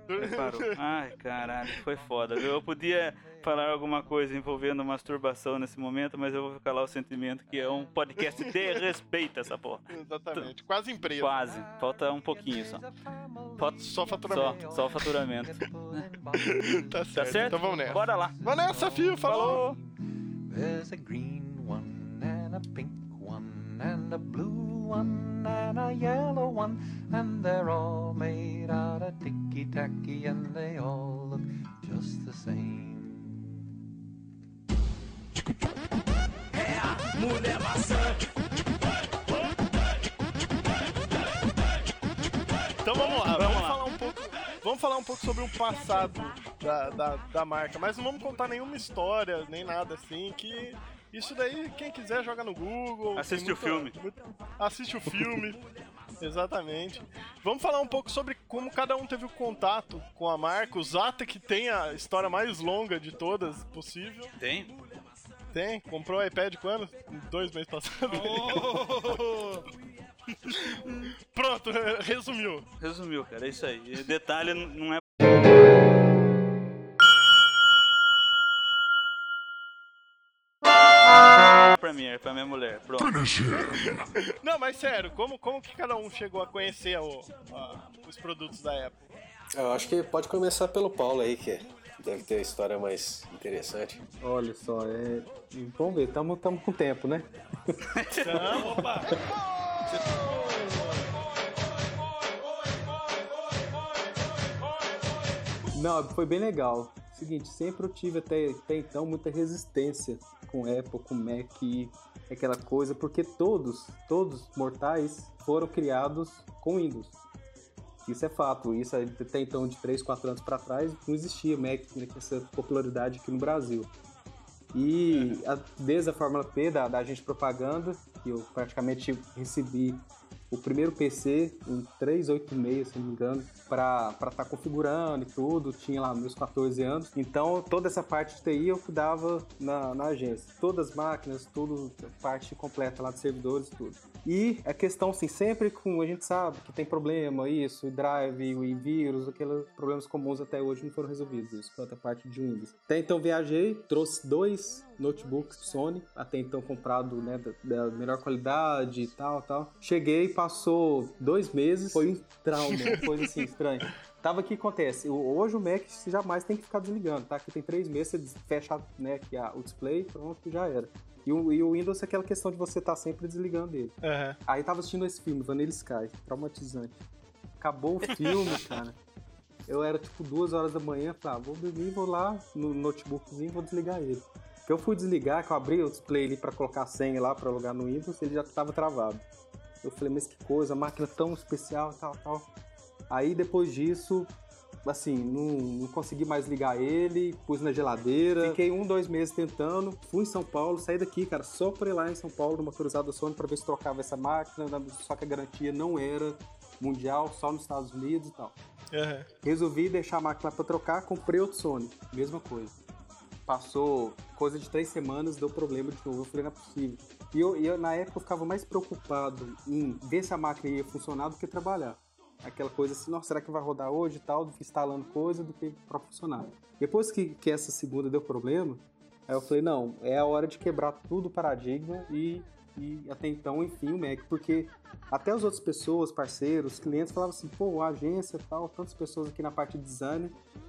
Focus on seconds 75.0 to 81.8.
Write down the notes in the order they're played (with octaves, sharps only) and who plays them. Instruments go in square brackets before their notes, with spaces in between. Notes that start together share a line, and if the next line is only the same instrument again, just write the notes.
[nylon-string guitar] D3 D#3 D#4 A4 C5
C3 F#3 D#4 G4 G#4 B4
[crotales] F6 F#7
[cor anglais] D4 [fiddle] F5
[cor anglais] B3
F#3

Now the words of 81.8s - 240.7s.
pra mim, é pra minha mulher. Pronto. Não, mas sério, como, como que cada um chegou a conhecer o- a- os produtos da Apple? Eu acho que pode começar pelo Paulo aí, que deve ter a história mais interessante. Olha só, é. Vamos ver, estamos com tempo, né? Então, Opa! Não, foi bem legal. Seguinte, sempre eu tive até, até então muita resistência com Apple, com Mac aquela coisa, porque todos, todos mortais foram criados com Windows. Isso é fato. Isso até então, de 3, 4 anos para trás, não existia Mac né, com essa popularidade aqui no Brasil. E a- desde a Fórmula P da, da agente propaganda, que eu praticamente recebi o primeiro PC em 386, se não me engano, para estar configurando e tudo. Tinha lá meus 14 anos. Então, toda essa parte de TI eu cuidava na, na agência. Todas as máquinas, tudo, parte completa lá de servidores tudo. E a questão, assim, sempre com. A gente sabe que tem problema, isso, drive, e vírus, aqueles problemas comuns até hoje não foram resolvidos. Isso quanto a parte de Windows. Até então viajei, trouxe dois notebooks Sony, até então comprado, né, da, da melhor qualidade e tal, tal. Cheguei, passou dois meses, foi um trauma, uma coisa assim estranha. Tava que acontece? Hoje o Mac você jamais tem que ficar desligando, tá? Que tem três meses, você fecha né, que a- o display, pronto, já era. E o, e o Windows é aquela questão de você estar sempre desligando ele. Aham. Aí tava assistindo esse filme, Vanilla Sky, traumatizante. Acabou o filme, cara. Eu era tipo duas horas da manhã, ah, vou dormir, vou lá no notebookzinho, vou desligar ele. Que eu fui desligar, que eu abri o display ali pra colocar a senha lá pra logar no Windows, ele já tava travado. Eu falei, mas que coisa, máquina tão especial e tal, tal. Aí depois disso, assim, não, não consegui mais ligar ele, pus na geladeira. Fiquei um, dois meses tentando. Fui em São Paulo, saí daqui, cara, só pra ir lá em São Paulo, numa cruzada Sony, pra ver se trocava essa máquina, só que a garantia não era mundial, só nos Estados Unidos e tal. Aham. Resolvi deixar a máquina pra trocar, comprei outro Sony, mesma coisa. Passou coisa de três semanas, deu problema de novo. Eu falei, não é possível. E eu, eu, na época eu ficava mais preocupado em ver se a máquina ia funcionar do que trabalhar. Aquela coisa assim, nossa, será que vai rodar hoje e tal, do que instalando coisa, do que pra funcionar. Depois que, que essa segunda deu problema, aí eu falei, não, é a hora de quebrar tudo o paradigma e, e até então, enfim, o Mac, porque até as outras pessoas, parceiros, clientes, falavam assim, pô, a agência tal, tantas pessoas aqui na parte de design,